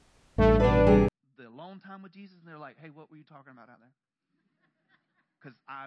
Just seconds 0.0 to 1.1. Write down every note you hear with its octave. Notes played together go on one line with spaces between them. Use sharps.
A1 G2 A3
B2 D4 B4
C3 G3 G#4